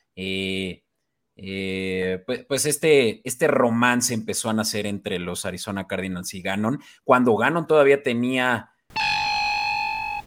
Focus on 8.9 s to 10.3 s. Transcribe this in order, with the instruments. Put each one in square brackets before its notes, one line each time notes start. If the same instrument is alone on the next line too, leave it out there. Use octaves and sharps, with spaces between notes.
[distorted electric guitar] G#5 A5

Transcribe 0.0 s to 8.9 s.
eh, eh, pues, pues, este, este romance empezó a nacer entre los Arizona Cardinals y Gannon, cuando Gannon todavía tenía